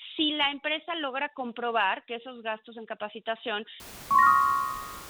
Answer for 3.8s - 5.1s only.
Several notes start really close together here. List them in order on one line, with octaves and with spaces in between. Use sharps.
C#6 C6 A#6 F6 D#6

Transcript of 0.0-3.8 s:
si la empresa logra comprobar que esos gastos en capacitación